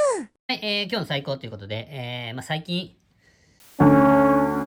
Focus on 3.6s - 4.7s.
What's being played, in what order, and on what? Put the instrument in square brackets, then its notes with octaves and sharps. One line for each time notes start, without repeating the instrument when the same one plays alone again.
[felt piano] D2 [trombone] C#4